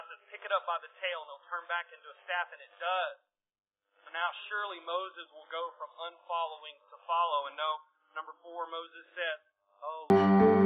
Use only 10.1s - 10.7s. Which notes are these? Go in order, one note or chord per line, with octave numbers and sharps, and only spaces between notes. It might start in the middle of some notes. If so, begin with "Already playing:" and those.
Already playing: G2 G4
A3